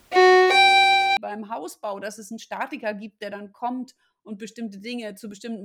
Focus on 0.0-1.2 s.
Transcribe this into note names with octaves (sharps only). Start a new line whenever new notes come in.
F#4
G5